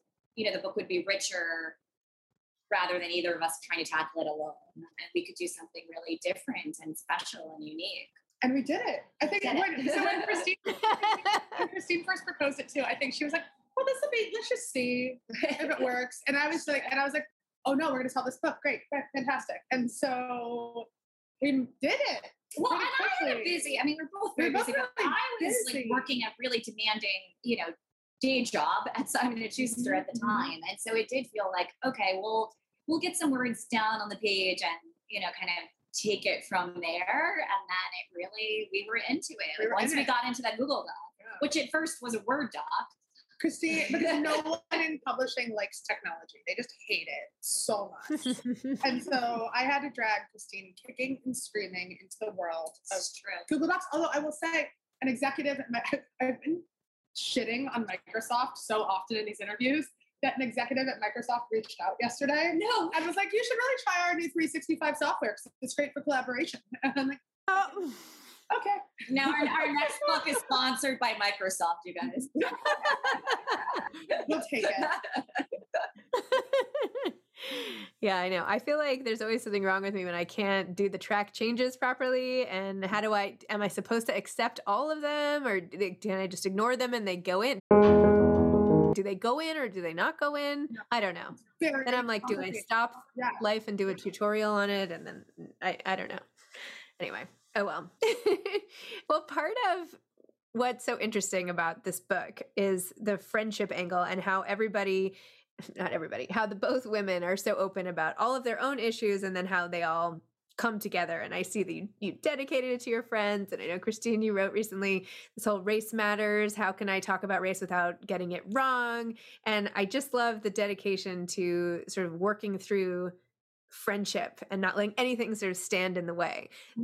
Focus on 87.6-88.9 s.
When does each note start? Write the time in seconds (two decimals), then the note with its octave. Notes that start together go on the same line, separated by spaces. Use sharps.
87.71 G#3
87.87 E2
88.04 G#3
88.20 E2
88.37 E2
88.53 G#3
88.70 D#3